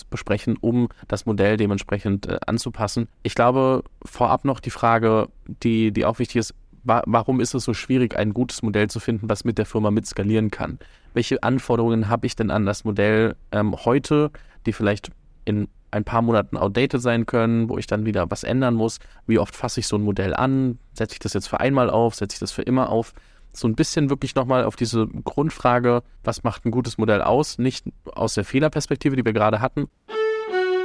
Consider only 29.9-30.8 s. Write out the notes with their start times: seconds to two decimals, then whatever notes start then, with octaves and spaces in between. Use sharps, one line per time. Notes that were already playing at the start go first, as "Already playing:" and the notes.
30.10 A4
30.51 F#4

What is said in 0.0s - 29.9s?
besprechen, um das Modell dementsprechend äh, anzupassen. Ich glaube, vorab noch die Frage, die, die auch wichtig ist, wa warum ist es so schwierig, ein gutes Modell zu finden, was mit der Firma mitskalieren kann? Welche Anforderungen habe ich denn an das Modell ähm, heute, die vielleicht in ein paar Monaten outdated sein können, wo ich dann wieder was ändern muss. Wie oft fasse ich so ein Modell an? Setze ich das jetzt für einmal auf? Setze ich das für immer auf? So ein bisschen wirklich nochmal auf diese Grundfrage, was macht ein gutes Modell aus? Nicht aus der Fehlerperspektive, die wir gerade hatten.